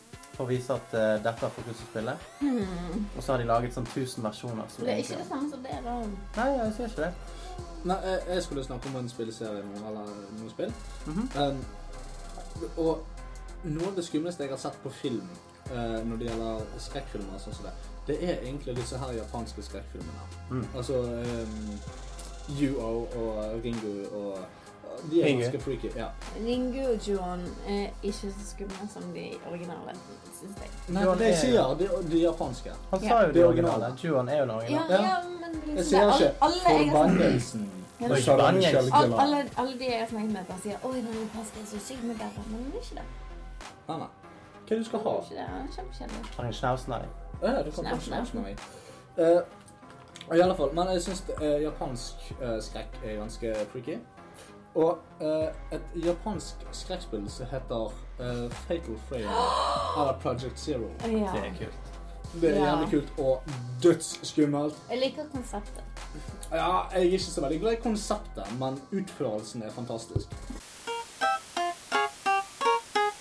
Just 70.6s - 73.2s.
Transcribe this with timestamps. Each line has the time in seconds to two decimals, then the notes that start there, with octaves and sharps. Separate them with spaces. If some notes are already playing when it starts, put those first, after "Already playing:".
70.87 A#4
71.21 E5 G5
71.57 F4
71.92 G#4 C#5 F5
72.26 G4
72.61 A#4 C#5
72.95 G#4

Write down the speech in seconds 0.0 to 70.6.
For å vise at uh, dette er til å spille. Og så har de laget sånn 1000 versjoner. Som Hmm. Det er ikke det samme som det, da. Nei, jeg ser ikke det. Nei, jeg, jeg skulle snakke om en spilleserie nå, eller noen spill. Mhm. um, og noe av det skumleste jeg har sett på film uh, når det gjelder skrekkfilmer, sånn som det, det er egentlig disse her japanske skrekkfilmene. Mm. Altså um, UO og Ringu og De er ganske freaky. Ja. Ringu og Juon er ikke så skumle som de originale, Synes jeg. Nei, Juon det er- sier de, de japanske. Han sa jo Det det er originale. Juan er jo den Ja, originale. ja, men liksom Jeg sier det, ikke alle, alle, jeg har snakket- forbannelsen. Ja, Sa. Michelle alle, Gellar. alle, alle de jeg har snakket med, bare sier Oi, den japanske er så sykt mye bedre. Men den er ikke det. Nei, nei. Hva er det du skal Den ha? er ikke det. Den er kjempekjedelig. Har en snausen av deg. Ja, du kan Snap, snap. med meg. Eh, I alle fall, men jeg syns japansk eh, skrekk er ganske freaky. Og eh, et japansk skrekkspill som heter eh, Fatal Frame eller Project Zero. Ja. Det er kult. Det er Ja. jævlig kult og dødsskummelt. Jeg liker konseptet. Ja, jeg er ikke så veldig glad i konseptet, men utførelsen er fantastisk.